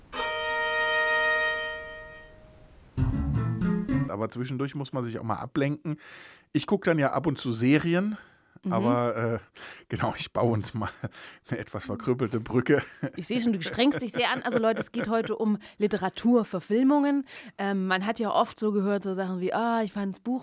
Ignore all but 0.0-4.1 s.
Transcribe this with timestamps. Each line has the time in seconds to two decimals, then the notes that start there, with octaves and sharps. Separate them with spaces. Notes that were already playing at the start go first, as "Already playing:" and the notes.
0.13 A#4 D#5
2.97 E1 A1 C3
3.13 C#2 D3 A3 C#4
3.33 A#2 E3 F3 A3
3.61 F3 G#3
3.89 C#3 C4 C#4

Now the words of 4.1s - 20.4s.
aber zwischendurch muss man sich auch mal ablenken. Ich gucke dann ja ab und zu Serien, Mhm. Aber äh, genau, ich baue uns mal eine etwas verkrüppelte Brücke. Ich sehe schon, du strengst dich sehr an. Also Leute, es geht heute um Literaturverfilmungen. Ähm, man hat ja oft so gehört, so Sachen wie, ah, ich fand das Buch